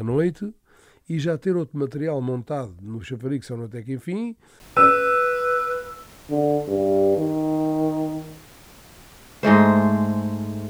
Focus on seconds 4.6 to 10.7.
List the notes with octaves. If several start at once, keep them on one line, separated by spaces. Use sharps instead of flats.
B4 E6
D3
G2
D#3
G#2 G#3 A3 C5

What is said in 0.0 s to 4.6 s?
noite e já ter outro material montado no chafariz no Até que Enfim,